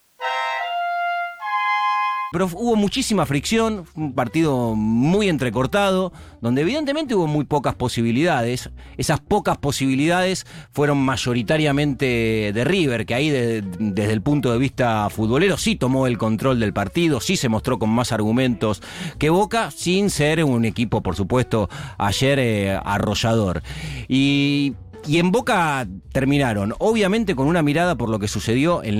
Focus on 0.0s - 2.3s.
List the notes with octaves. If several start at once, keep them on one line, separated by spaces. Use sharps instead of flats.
C5 E5 F5 G5 G#5 A#5
F5
G#5 C6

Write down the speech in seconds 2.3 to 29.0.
pero hubo muchísima fricción, un partido muy entrecortado, donde evidentemente hubo muy pocas posibilidades. Esas pocas posibilidades fueron mayoritariamente de River, que ahí de- desde el punto de vista futbolero sí tomó el control del partido, sí se mostró con más argumentos que Boca, sin ser un equipo, por supuesto, ayer eh, arrollador. Y y en Boca terminaron, obviamente con una mirada por lo que sucedió en